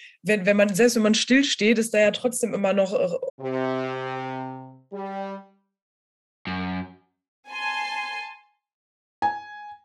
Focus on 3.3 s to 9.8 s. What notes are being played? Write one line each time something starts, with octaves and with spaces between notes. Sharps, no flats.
C3
G3
F#2
G#5 A5 C6
G#5